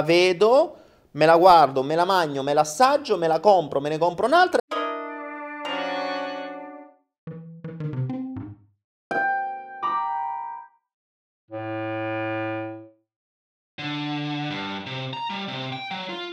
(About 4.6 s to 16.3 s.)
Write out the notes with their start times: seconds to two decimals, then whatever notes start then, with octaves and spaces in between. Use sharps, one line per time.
4.71 D4 E4 A#4 D#5 A5
5.65 F3 C#4 F#4 A#5
7.27 E3
7.64 E3
7.80 D#3
7.93 C3
8.09 C4
8.36 G#2
9.11 G5
9.82 A#5 B5 D6
11.51 A2
13.79 D3
14.50 G2
14.86 C3
15.13 A#5
15.30 G3
15.48 C3
15.73 G5
15.91 F#3
16.09 F4